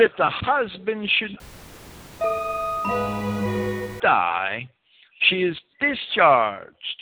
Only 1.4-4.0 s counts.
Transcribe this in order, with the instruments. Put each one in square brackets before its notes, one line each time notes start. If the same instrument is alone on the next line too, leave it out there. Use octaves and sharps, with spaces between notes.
[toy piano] A4 E5 [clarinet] D#6
[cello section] G#2 B4 [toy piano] F5 B5
[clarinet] F#4